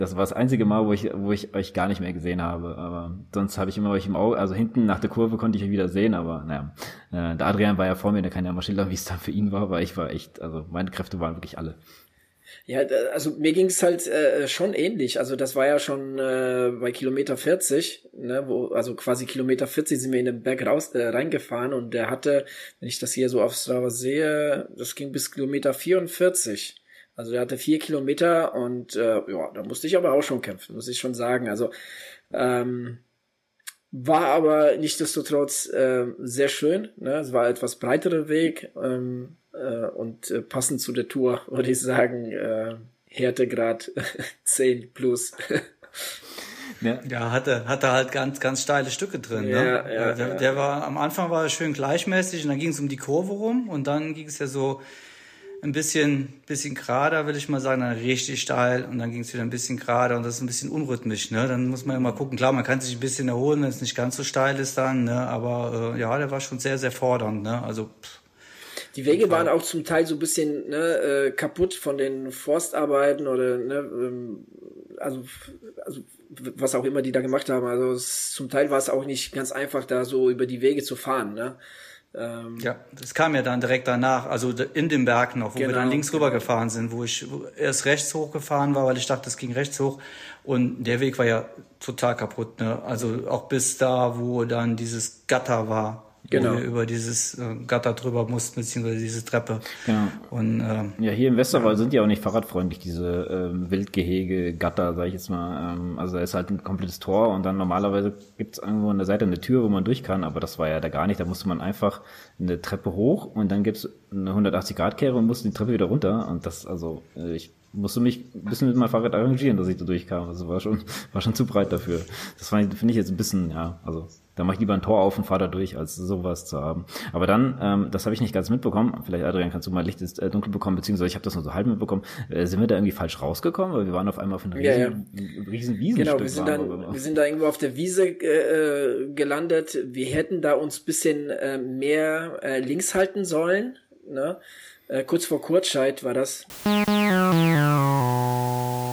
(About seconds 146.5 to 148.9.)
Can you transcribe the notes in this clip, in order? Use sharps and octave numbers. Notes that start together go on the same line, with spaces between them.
G#3
G#3
F#3
E3
D3
C#3
B2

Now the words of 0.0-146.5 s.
Das war das einzige Mal, wo ich, wo ich euch gar nicht mehr gesehen habe. Aber sonst habe ich immer euch im Auge, also hinten nach der Kurve konnte ich euch wieder sehen, aber naja. Äh, der Adrian war ja vor mir, der kann ja mal schildern, wie es dann für ihn war, aber ich war echt, also meine Kräfte waren wirklich alle. Ja, also mir ging es halt äh, schon ähnlich. Also das war ja schon äh, bei Kilometer 40, ne, wo, also quasi Kilometer 40 sind wir in den Berg raus äh, reingefahren und der hatte, wenn ich das hier so auf Strava sehe, das ging bis Kilometer 44. Also der hatte vier Kilometer und äh, ja, da musste ich aber auch schon kämpfen, muss ich schon sagen. Also ähm, war aber nichtsdestotrotz äh, sehr schön. Ne? Es war etwas breiterer Weg ähm, äh, und äh, passend zu der Tour würde ich sagen, äh, Härtegrad 10 plus. Ja, Ja, hatte, hatte halt ganz, ganz steile Stücke drin. Ja, ne? ja, der, ja. der war am Anfang war er schön gleichmäßig und dann ging es um die Kurve rum und dann ging es ja so ein bisschen, bisschen gerader, will ich mal sagen, dann richtig steil und dann ging es wieder ein bisschen gerader und das ist ein bisschen unrhythmisch. Ne? Dann muss man immer gucken. Klar, man kann sich ein bisschen erholen, wenn es nicht ganz so steil ist dann, ne? aber äh, ja, der war schon sehr, sehr fordernd. Ne? Also pff, Die Wege waren auch zum Teil so ein bisschen ne, äh, kaputt von den Forstarbeiten oder ne, ähm, also, also was auch immer die da gemacht haben. Also es, zum Teil war es auch nicht ganz einfach, da so über die Wege zu fahren. Ne? Ähm, Ja, das kam ja dann direkt danach, also in dem Berg noch, wo wir Genau, dann links genau. rüber gefahren sind, wo ich erst rechts hochgefahren war, weil ich dachte, es ging rechts hoch. Und der Weg war ja total kaputt, ne? Also auch bis da, wo dann dieses Gatter war, Genau. wo wir über dieses äh, Gatter drüber mussten, beziehungsweise diese Treppe. Genau. Und ähm, Ja, hier im Westerwald sind die auch nicht fahrradfreundlich, diese ähm, Wildgehege, Gatter, sag ich jetzt mal. Ähm, also da ist halt ein komplettes Tor und dann normalerweise gibt's irgendwo an der Seite eine Tür, wo man durch kann, aber das war ja da gar nicht. Da musste man einfach eine Treppe hoch und dann gibt's eine 180-Grad-Kehre und musste die Treppe wieder runter. Und das, also äh, ich musste mich ein bisschen mit meinem Fahrrad arrangieren, dass ich da durchkam. Also war schon, war schon zu breit dafür. Das finde ich jetzt ein bisschen, ja, also Da mache ich lieber ein Tor auf und fahre da durch, als sowas zu haben. Aber dann, ähm, das habe ich nicht ganz mitbekommen. Vielleicht, Adrian, kannst du mal Licht ins äh, Dunkel bekommen, beziehungsweise ich habe das nur so halb mitbekommen. Äh, sind wir da irgendwie falsch rausgekommen? Weil wir waren auf einmal auf einer riesen, ja, ja. riesen Wiesen. Genau, wir sind, dann, wir sind da irgendwo auf der Wiese äh, gelandet. Wir hätten da uns bisschen äh, mehr äh, links halten sollen. Ne? Äh, kurz vor Kurzscheid war das.